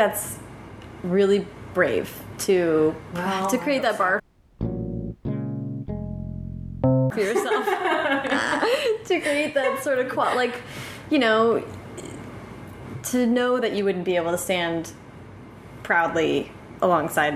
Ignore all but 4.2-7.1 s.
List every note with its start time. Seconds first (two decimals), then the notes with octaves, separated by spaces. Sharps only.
4.61 A1 A#2 F#3
5.25 A#2 C#3 G#3
5.88 F1 G#3
6.84 C3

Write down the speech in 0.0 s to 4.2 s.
that's really brave to Well, to create that bar